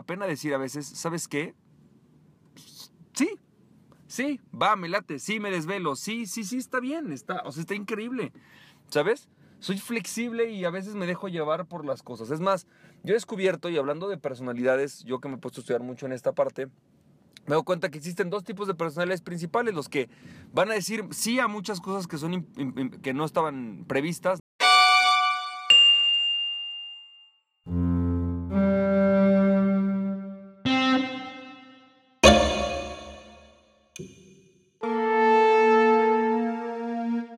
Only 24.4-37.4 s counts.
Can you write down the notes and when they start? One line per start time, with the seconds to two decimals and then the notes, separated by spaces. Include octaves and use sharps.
24.60 F#5 D6
25.70 F7
27.69 F2
28.52 G3
30.66 C4
32.24 D#4 C#5 D5 F5
34.83 A#3 A4